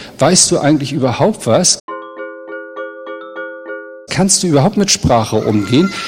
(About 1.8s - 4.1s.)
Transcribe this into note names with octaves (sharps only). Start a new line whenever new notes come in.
E4 G#4 C5 C6
D6
E4 G#4 C5
E4 G#4 C5
E4 G#4 C5 D6
E4 G#4 C5 D6
E6
E4 G#4 C5 D6
E4 G#4 C5